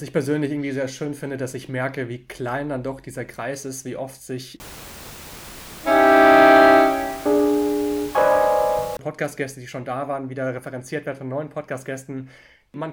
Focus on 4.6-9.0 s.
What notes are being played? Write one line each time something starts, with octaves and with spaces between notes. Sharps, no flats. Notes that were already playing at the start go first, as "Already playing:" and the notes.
C#4 D#4 E4 G4
D4 G#4
B4 C5 D5 D#5 G#5 C#6